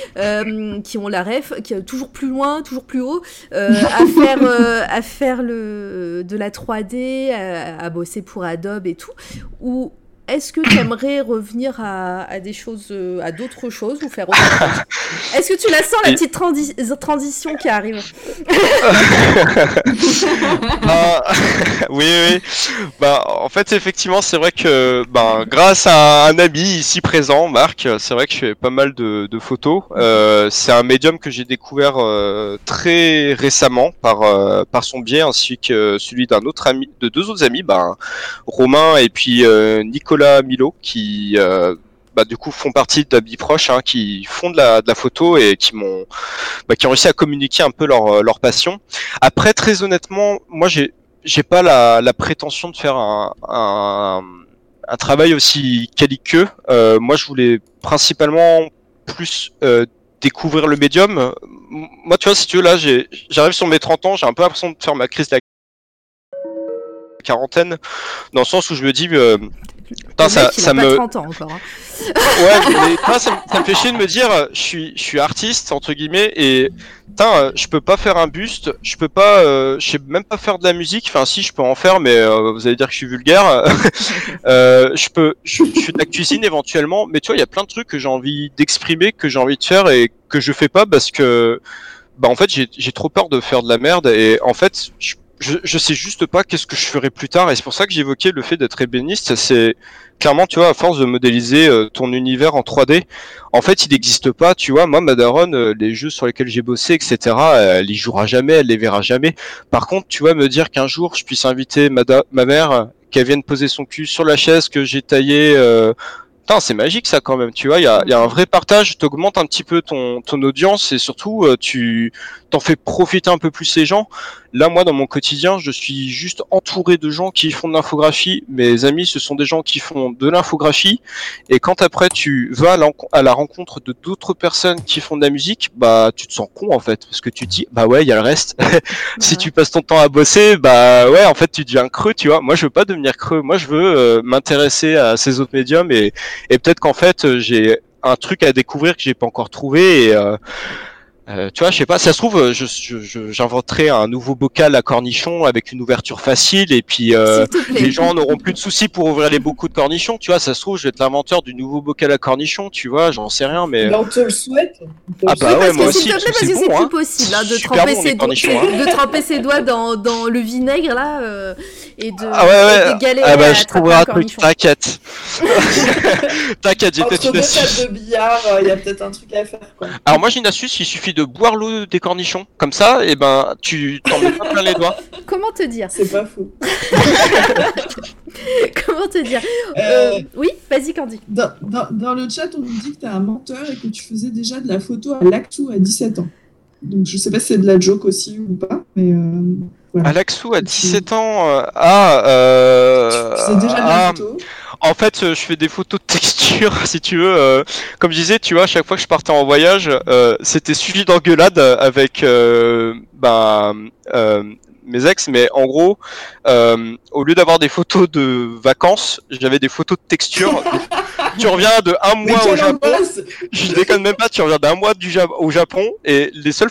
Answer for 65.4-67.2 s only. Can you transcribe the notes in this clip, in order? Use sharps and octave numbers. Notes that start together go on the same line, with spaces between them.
C#5
E4
C#5
A#4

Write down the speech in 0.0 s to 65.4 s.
euh, qui ont la ref, qui, toujours plus loin, toujours plus haut, euh, à faire, euh, à faire le, de la 3D, à, à bosser pour Adobe et tout Ou est-ce que tu aimerais revenir à, à des choses, euh, à d'autres choses ou faire autre chose? Est-ce que tu la sens la Et- petite transition qui arrive? Ah, oui, oui. Bah, en fait, effectivement, c'est vrai que, ben, grâce à un ami ici présent, Marc, c'est vrai que je fais pas mal de, de photos. Euh, c'est un médium que j'ai découvert euh, très récemment par euh, par son biais, ainsi que celui d'un autre ami, de deux autres amis, ben, Romain et puis euh, Nicolas Milo, qui euh, bah, du coup font partie de Biproche, hein, qui font de la, photo et qui m'ont bah, qui ont réussi à communiquer un peu leur, leur passion. Après, très honnêtement, moi, j'ai j'ai pas la, prétention de faire un, travail aussi quali qu'eux. Euh, moi, je voulais principalement plus euh, découvrir le médium. Moi, tu vois, si tu veux, là, j'arrive sur mes 30 ans, j'ai un peu l'impression de faire ma crise de la